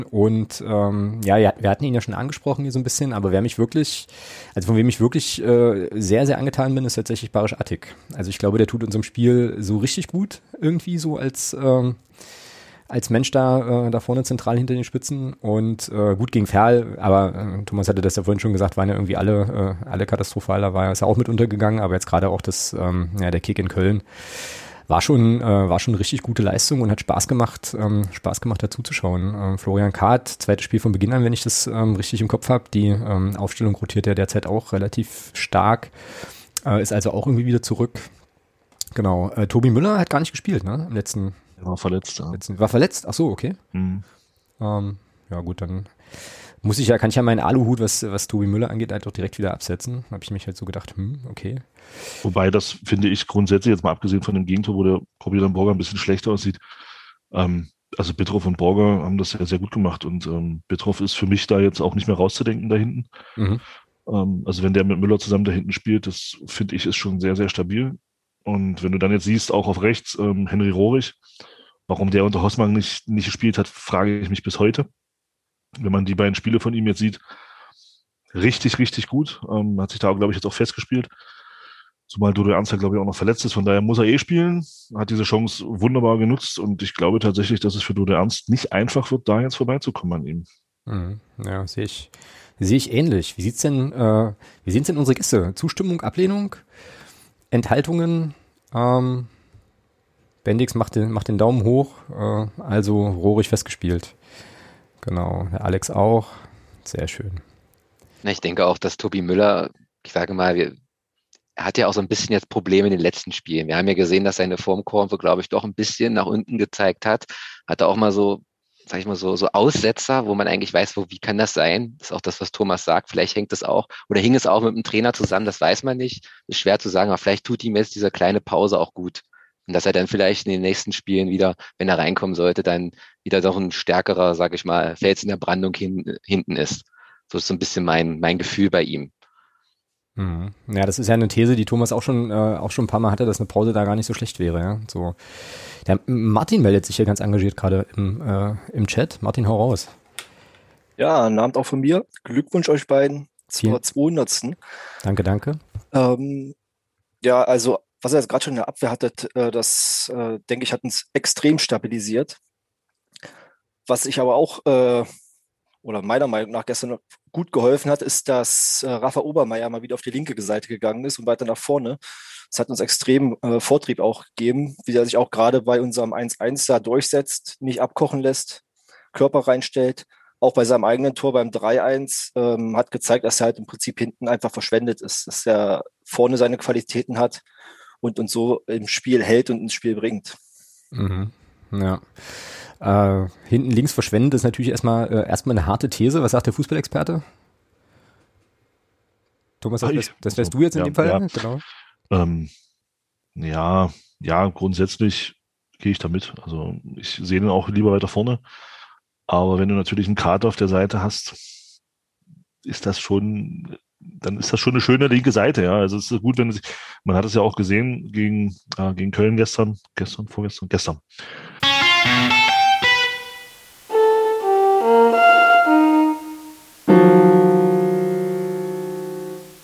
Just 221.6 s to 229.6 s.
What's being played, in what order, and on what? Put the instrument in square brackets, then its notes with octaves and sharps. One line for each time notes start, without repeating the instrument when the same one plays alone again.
[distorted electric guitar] C#4
F4
B2
A4
G5
B4
[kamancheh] A4
G4
A#3
F5
D#4
[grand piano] D#3 F3 F#3